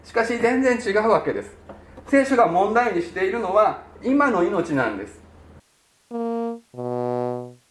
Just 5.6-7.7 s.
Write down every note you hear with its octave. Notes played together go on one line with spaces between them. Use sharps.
A#3
B2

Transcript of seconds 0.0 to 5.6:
しかし全然違うわけです。聖書が問題にしているのは今の命なんです。